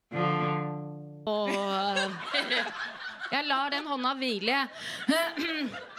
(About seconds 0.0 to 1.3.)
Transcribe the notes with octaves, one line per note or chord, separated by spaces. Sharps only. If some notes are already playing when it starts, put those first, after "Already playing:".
D3 F3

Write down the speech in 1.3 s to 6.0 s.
å Jeg lar den hånda hvile.